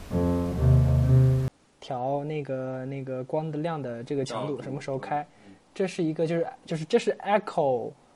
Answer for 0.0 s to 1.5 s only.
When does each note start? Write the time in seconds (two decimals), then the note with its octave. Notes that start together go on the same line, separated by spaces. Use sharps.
0.10 F2
0.57 D#2 C3
1.02 C3